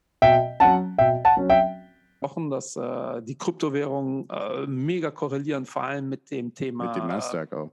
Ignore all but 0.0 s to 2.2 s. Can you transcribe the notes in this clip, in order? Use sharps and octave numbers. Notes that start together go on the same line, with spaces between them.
B2 E5 G5
F#3 C#4 F#5 A5
B2 E5 G5
F#5 A5
F#3 C#4
E5 G5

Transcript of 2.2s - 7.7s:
Wochen, dass äh, die Kryptowährungen äh, mega korrelieren, vor allem mit dem Thema mit dem Nasdaq auch.